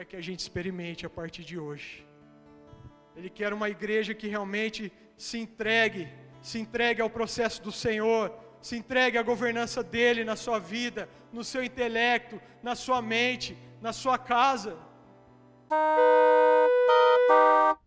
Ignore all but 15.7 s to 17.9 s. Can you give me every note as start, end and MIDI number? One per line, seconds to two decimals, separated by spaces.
15.71 16.65 63
15.98 17.68 71
16.88 17.15 70
16.88 17.15 75
17.29 17.71 63
17.29 17.71 67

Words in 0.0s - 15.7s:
que a gente experimente a partir de hoje. Ele quer uma igreja que realmente se entregue, se entregue ao processo do Senhor, se entregue à governança dele na sua vida, no seu intelecto, na sua mente, na sua casa.